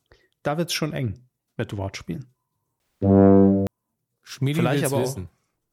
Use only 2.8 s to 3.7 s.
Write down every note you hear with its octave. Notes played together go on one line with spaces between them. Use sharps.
G2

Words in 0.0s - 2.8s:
da wird's schon eng mit Wortspielen.